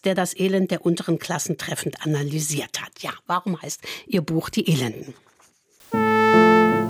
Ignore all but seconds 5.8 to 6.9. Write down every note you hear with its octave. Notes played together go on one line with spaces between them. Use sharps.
A2 A4
F3 A3
A2